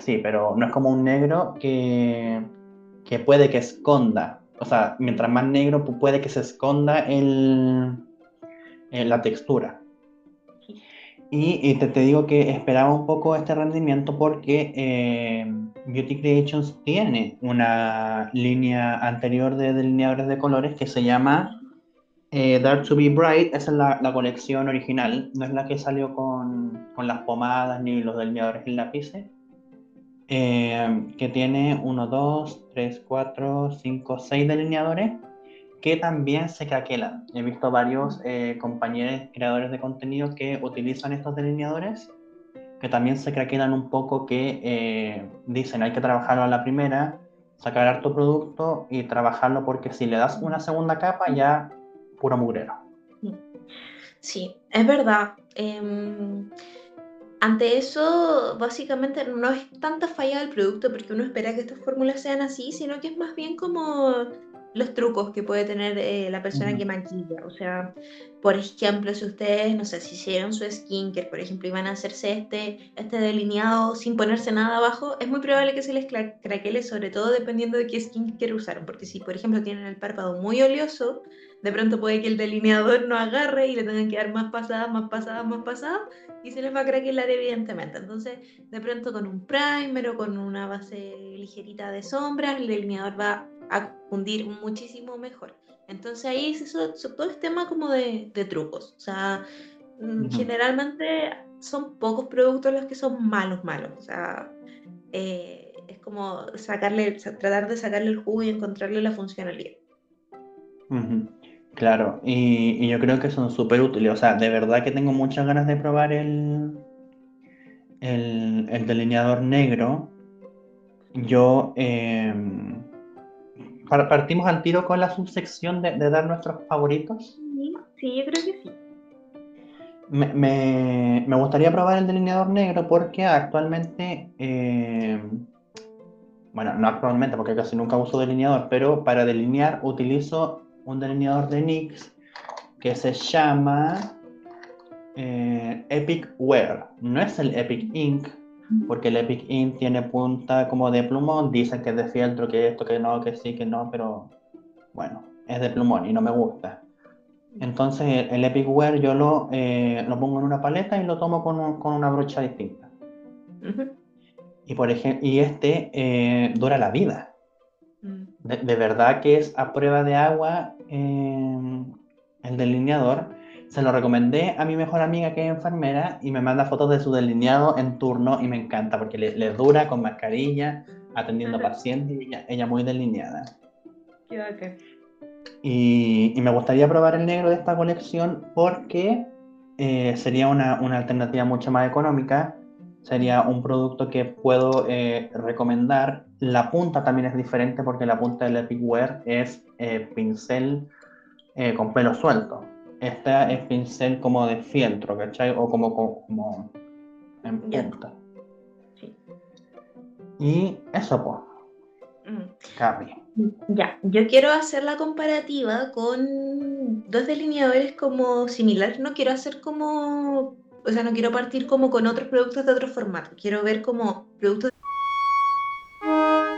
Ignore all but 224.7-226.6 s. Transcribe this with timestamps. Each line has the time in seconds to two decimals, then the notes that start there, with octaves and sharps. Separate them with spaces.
224.86 C#6
226.03 D#4 G#4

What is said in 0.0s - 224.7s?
sí, pero no es como un negro que, que puede que esconda. O sea, mientras más negro puede que se esconda el, la textura. Y, te, te, digo que esperaba un poco este rendimiento porque eh, Beauty Creations tiene una línea anterior de delineadores de colores que se llama eh, Dark to be Bright, esa es la, colección original, no es la que salió con, las pomadas ni los delineadores en lápices. Eh, que tiene 1, 2, 3, 4, 5, 6 delineadores que también se craquelan. He visto varios eh, compañeros creadores de contenido que utilizan estos delineadores que también se craquelan un poco, que dicen hay que trabajarlo a la primera, sacar harto producto y trabajarlo porque si le das una segunda capa ya pura mugrero. Sí, es verdad. Em, ante eso, básicamente no es tanta falla del producto porque uno espera que estas fórmulas sean así, sino que es más bien como los trucos que puede tener eh, la persona que maquilla. O sea, por ejemplo, si ustedes, no sé, si hicieron su skincare, por ejemplo, y van a hacerse este, este delineado sin ponerse nada abajo, es muy probable que se les craquele, sobre todo dependiendo de qué skincare usaron. Porque si, por ejemplo, tienen el párpado muy oleoso, de pronto puede que el delineador no agarre y le tengan que dar más pasadas, más pasadas, más pasadas, y se les va a craquelar evidentemente. Entonces, de pronto con un primer o con una base ligerita de sombras, el delineador va a fundir muchísimo mejor. Entonces ahí es eso, todo es tema como de, trucos. O sea, mm, generalmente son pocos productos los que son malos, malos. O sea, eh, es como sacarle, tratar de sacarle el jugo y encontrarle la funcionalidad. Claro, y, yo creo que son súper útiles. O sea, de verdad que tengo muchas ganas de probar el, el, el delineador negro. Yo em, partimos al tiro con la subsección de, dar nuestros favoritos. Sí, yo creo que sí. Me, gustaría probar el delineador negro porque actualmente, eh, bueno, no actualmente porque casi nunca uso delineador, pero para delinear utilizo un delineador de NYX que se llama eh, Epic Wear. No es el Epic Ink, porque el Epic Ink tiene punta como de plumón, dicen que es de fieltro, que esto, que no, que sí, que no, pero bueno, es de plumón y no me gusta. Entonces el Epic Wear yo lo, eh, lo pongo en una paleta y lo tomo con, con una brocha distinta. Y por ejemplo, y este eh, dura la vida. Mm. De, verdad que es a prueba de agua eh, el delineador se lo recomendé a mi mejor amiga que es enfermera y me manda fotos de su delineado en turno y me encanta porque le, le dura con mascarilla, atendiendo Ajá. pacientes y ella, ella muy delineada. Qué bacán. Y, y me gustaría probar el negro de esta colección porque eh, sería una, una alternativa mucho más económica. Sería un producto que puedo eh, recomendar. La punta también es diferente porque la punta del Epic Wear es eh, pincel eh, con pelo suelto. Esta es pincel como de fieltro, ¿cachai? O como, como, como en punta. Sí. Y eso, pues, Mm. Ya, yo quiero hacer la comparativa con dos delineadores como similares. No quiero hacer como, o sea, no quiero partir como con otros productos de otro formato. Quiero ver como productos